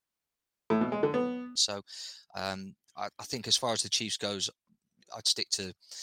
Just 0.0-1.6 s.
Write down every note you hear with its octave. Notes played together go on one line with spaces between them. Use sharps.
A2
B2
G#3
D3
B3